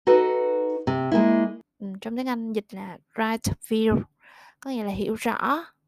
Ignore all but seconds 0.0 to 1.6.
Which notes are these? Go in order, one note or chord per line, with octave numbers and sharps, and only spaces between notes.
D#4 F#4 A4 B4
C3
G#3 A#3 E4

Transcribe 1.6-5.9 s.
ừ, trong tiếng anh dịch là right view có nghĩa là hiểu rõ